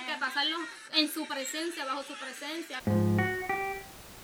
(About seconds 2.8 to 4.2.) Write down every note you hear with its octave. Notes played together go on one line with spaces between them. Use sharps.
G#2 F3
F#4
G4